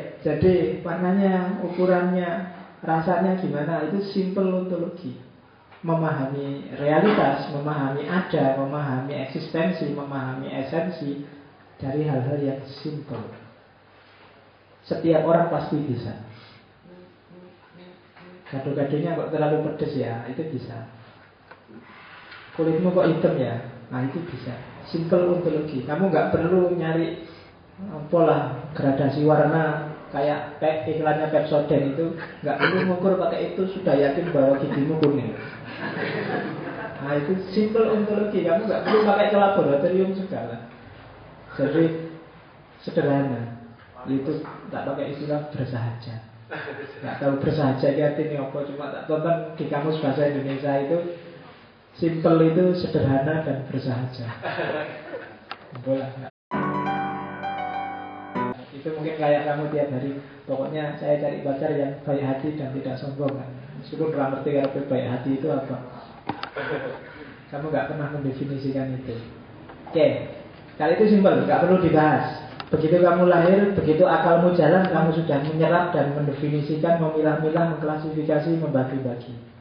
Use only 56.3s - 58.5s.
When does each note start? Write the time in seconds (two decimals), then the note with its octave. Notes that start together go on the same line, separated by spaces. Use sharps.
56.51 G1 G2 D3 F#3 B5
56.63 C#6
56.74 B5
56.86 G5
56.97 G5
57.43 G5
57.58 F#5
57.74 G5
58.35 B2 G3 B3 B5